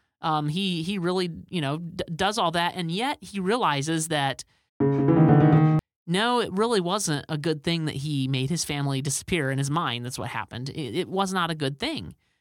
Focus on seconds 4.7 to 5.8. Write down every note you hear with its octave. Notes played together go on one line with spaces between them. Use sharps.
C#3
C#3
E3
D#3
D3
D#3
D#3